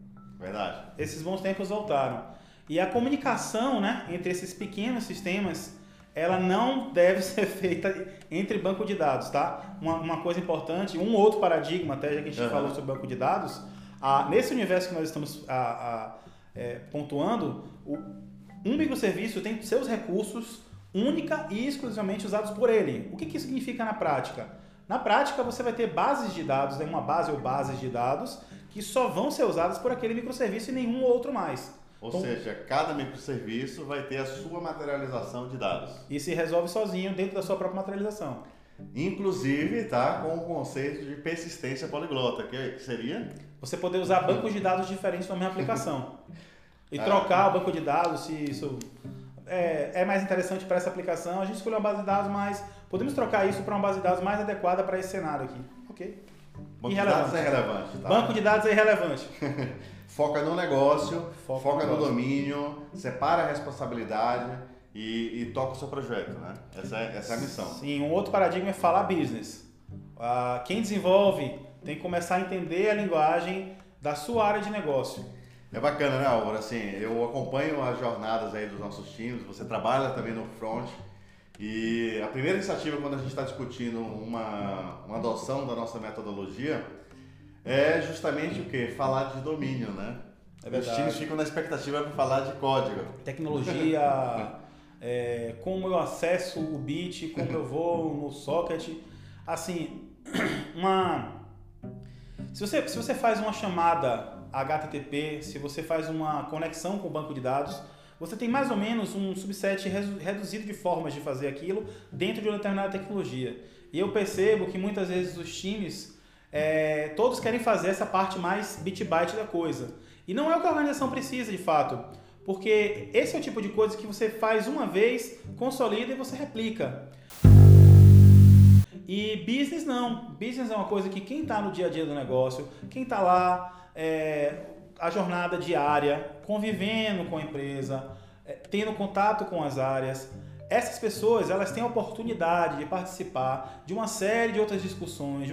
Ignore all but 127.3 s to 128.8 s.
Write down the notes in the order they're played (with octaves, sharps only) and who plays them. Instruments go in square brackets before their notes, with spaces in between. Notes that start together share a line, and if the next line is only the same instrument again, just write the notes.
[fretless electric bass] G1